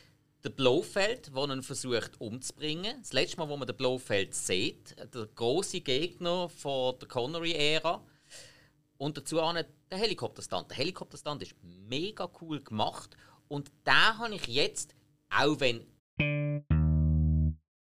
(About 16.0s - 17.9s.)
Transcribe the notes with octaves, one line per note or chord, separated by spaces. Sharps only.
D3
D#2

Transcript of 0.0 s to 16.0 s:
Der Blofeld, der ihn versucht umzubringen. Das letzte Mal, wo man den Blofeld sieht, der große Gegner von der Connery-Ära. Und dazu auch der Helikopterstand. Der Helikopterstand ist mega cool gemacht. Und da habe ich jetzt, auch wenn